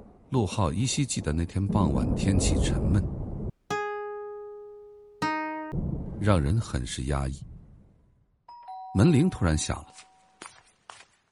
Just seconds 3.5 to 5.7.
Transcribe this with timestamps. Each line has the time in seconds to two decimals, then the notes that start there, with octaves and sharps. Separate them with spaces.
3.70 G#4
5.22 D#4